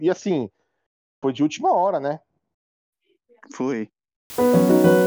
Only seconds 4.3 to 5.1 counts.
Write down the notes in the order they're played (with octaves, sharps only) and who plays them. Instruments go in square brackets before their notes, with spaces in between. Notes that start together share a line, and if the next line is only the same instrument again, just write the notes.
[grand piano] B3 [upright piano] B4
[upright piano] F#3 [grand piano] C#4
[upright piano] D#4 [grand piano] F#4
[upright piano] F#3 [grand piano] B4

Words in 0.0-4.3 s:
E assim, foi de última hora, né? Foi.